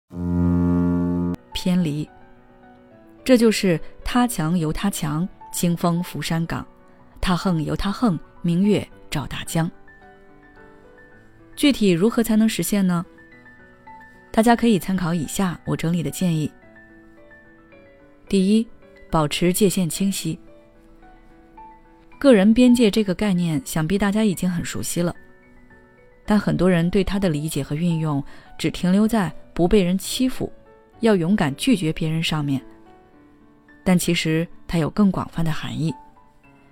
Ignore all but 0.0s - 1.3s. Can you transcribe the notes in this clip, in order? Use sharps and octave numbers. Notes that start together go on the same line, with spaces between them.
F2